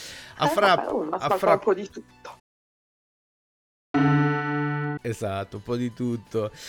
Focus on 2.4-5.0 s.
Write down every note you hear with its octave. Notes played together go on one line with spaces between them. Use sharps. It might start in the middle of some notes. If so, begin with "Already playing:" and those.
D3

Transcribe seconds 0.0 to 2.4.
A Eh, Fra... vabbè, uno a Fra- un po' di tutto.